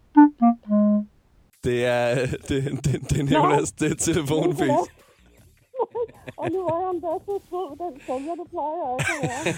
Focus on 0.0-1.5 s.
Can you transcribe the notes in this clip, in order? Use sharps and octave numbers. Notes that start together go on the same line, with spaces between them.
D4
A#3
G#3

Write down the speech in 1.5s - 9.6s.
det er, det, det, det er Nicolas, det er telefonfis. Og nu er jeg endda så sød, den sælger, det plejer jeg at være.